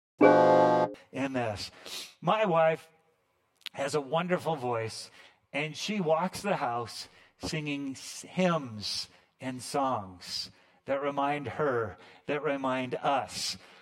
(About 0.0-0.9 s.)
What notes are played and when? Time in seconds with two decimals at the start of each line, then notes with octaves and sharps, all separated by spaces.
0.21 B2 F3 D4 G#4 C5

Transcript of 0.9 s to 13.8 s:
in this. My wife has a wonderful voice and she walks the house singing hymns and songs that remind her, that remind us